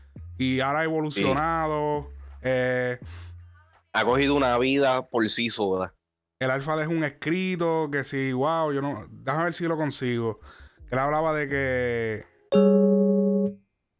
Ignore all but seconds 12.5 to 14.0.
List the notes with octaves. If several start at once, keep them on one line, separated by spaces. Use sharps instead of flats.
G3 G#4 C#5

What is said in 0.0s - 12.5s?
y ahora ha evolucionado. Eh, ha cogido una vida por sí sola. El alfa es un escrito que si, wow, yo no, déjame ver si lo consigo. Él hablaba de que,